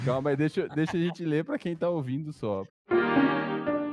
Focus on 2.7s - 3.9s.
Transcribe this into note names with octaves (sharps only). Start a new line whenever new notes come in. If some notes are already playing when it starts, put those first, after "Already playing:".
D#3 G3 A#3 D#4 F4 G4
C#4
D4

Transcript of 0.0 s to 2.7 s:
Calma aí, deixa, deixa a gente ler para quem tá ouvindo só.